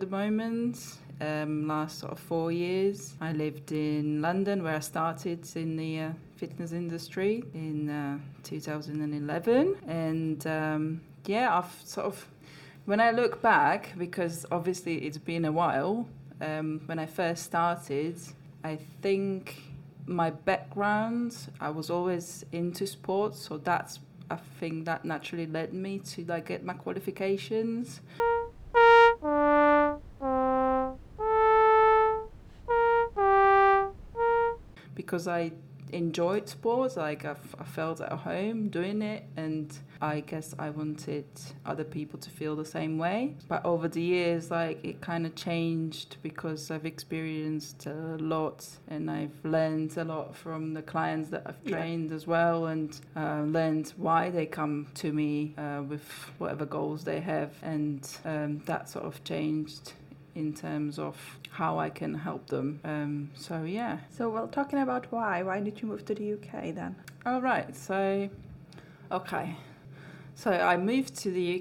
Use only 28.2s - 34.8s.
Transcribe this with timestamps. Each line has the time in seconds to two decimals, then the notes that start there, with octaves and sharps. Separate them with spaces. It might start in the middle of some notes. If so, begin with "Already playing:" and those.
Already playing: A#4
28.75 A#4
29.25 D4
30.23 C4
31.22 A4
32.69 A#4
33.19 G4
34.18 A#4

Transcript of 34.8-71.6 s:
because i enjoyed sports like I, f- I felt at home doing it and i guess i wanted other people to feel the same way but over the years like it kind of changed because i've experienced a lot and i've learned a lot from the clients that i've Yeah. trained as well and uh, learned why they come to me uh, with whatever goals they have and um, that sort of changed in terms of how I can help them. Um, so yeah. So, well, talking about why, why did you move to the UK then? All right. So okay. So I moved to the